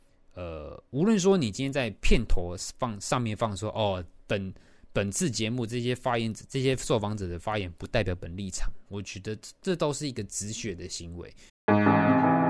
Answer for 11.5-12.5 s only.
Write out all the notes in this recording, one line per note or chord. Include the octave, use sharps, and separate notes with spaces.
G#2
A1
C3
E3